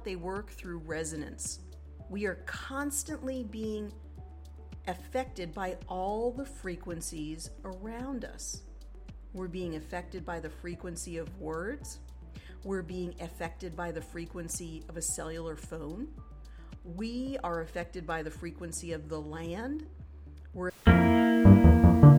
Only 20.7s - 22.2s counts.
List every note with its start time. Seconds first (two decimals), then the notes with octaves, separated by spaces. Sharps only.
20.87 F2 A#3 E4 A#4
21.45 G2
21.64 E2
21.84 F2
22.03 D3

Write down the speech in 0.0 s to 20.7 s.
they work through resonance. We are constantly being affected by all the frequencies around us. We're being affected by the frequency of words. We're being affected by the frequency of a cellular phone. We are affected by the frequency of the land. We're